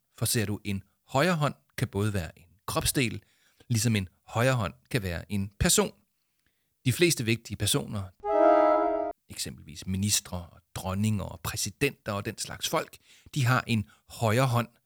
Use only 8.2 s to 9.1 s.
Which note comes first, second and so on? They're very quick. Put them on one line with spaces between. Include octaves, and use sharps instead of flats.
G#4 E5 D#4 E4 F5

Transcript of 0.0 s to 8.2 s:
For ser du, en højre hånd kan både være en kropsdel, ligesom en højre hånd kan være en person. De fleste vigtige personer,